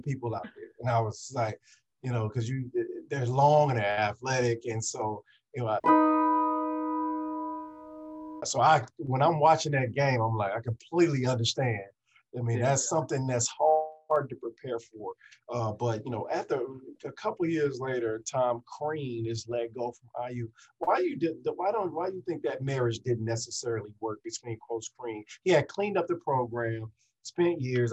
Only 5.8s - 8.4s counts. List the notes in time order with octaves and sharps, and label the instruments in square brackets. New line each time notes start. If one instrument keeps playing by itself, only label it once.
[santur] D#4 B4 B5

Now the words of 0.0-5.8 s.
people out there, and I was like, you know, because you they're long and they're athletic, and so you know,